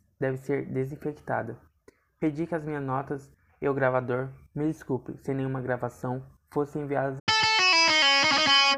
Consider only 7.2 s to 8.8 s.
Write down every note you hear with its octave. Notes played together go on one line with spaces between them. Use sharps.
A4
A4
F#4
E4
D#4
C#4
D#4
C#4
D#4
C#4